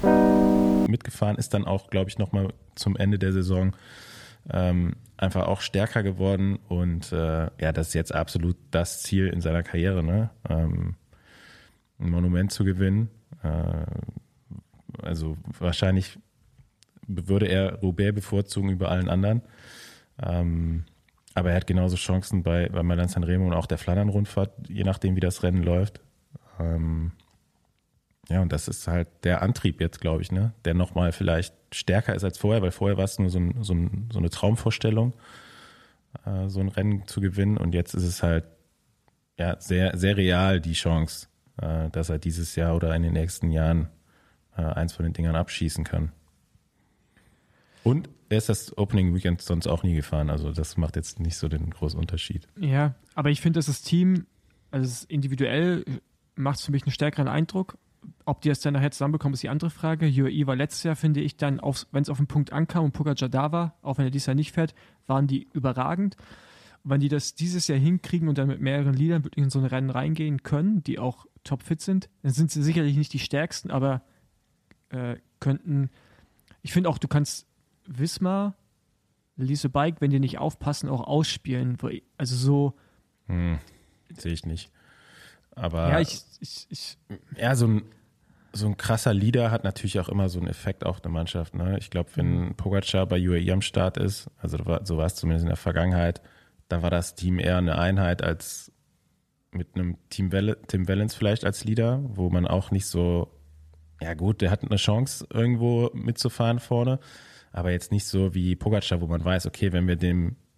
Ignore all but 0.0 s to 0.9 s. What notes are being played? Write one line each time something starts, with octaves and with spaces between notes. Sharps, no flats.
G3 B3 D#4